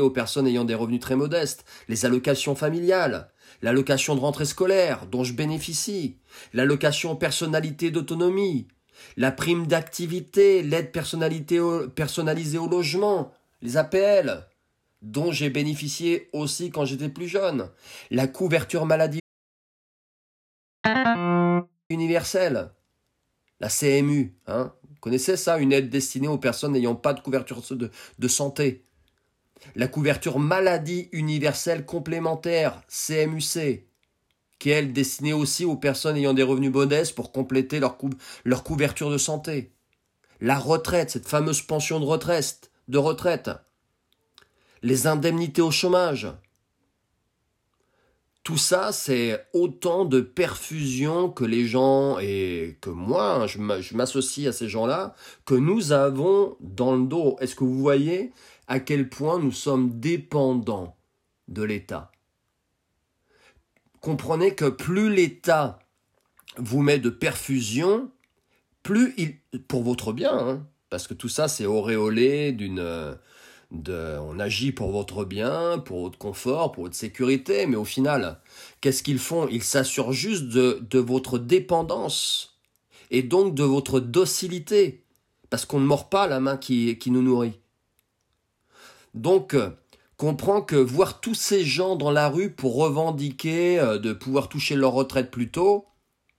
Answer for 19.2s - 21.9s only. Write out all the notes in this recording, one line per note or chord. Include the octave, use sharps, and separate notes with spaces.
A3
C4
A#3
F3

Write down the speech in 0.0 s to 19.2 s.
aux personnes ayant des revenus très modestes, les allocations familiales, l'allocation de rentrée scolaire dont je bénéficie, l'allocation personnalité d'autonomie, la prime d'activité, l'aide personnalisée au logement, les APL, dont j'ai bénéficié aussi quand j'étais plus jeune, la couverture maladie